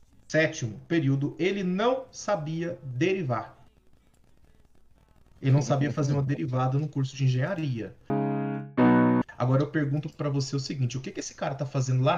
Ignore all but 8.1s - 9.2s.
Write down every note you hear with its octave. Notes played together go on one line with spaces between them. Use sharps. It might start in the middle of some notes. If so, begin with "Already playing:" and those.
Already playing: C#3 G#3 D#4
B2 F#3 B3 D#4 F#4